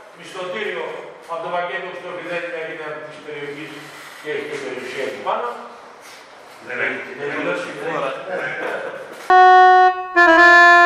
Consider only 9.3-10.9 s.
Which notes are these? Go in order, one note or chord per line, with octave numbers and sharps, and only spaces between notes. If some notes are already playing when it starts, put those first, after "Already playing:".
Already playing: F#4
F4
E4
F4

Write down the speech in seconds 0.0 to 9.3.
μισθωτήριο από το Βαγγέλιο στο Πιδέλη, μια γυναίκα τη περιοχή και έχει και περιουσία εκεί πάνω. Δεν έχει. Δεν δηλώσει, δεν έχει.